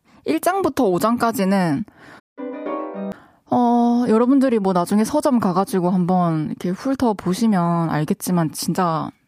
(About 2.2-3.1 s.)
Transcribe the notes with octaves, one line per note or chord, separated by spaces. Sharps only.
C4 D4 B4
D4 B4 D5 D#5
D#4 F4 G4 A4 C#5 D5
E5
G3 D#5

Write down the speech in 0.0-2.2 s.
1장부터 5장까지는